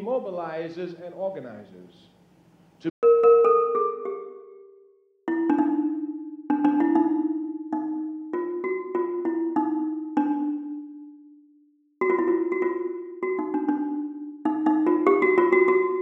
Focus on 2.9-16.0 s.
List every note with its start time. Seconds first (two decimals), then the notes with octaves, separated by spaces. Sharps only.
3.03 A#4
3.23 A#4
3.45 A4
3.75 G#4
4.05 G4
5.28 E4
5.50 D4
5.59 D#4
6.50 D4
6.65 D4
6.80 E4
6.95 D#4
7.73 D#4
8.33 F4
8.64 F#4
8.95 F4
9.25 E4
9.56 D#4
10.17 D4
12.01 F#4
12.10 F4
12.19 E4
12.28 F4
12.52 F#4
12.62 F4
13.23 F#4
13.39 D#4
13.54 D4
13.69 D4
14.45 D#4
14.66 D#4
14.87 F4
15.07 G4
15.22 F#4
15.38 F4
15.53 F#4
15.68 F#4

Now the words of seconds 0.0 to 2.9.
mobilizers and organizers. To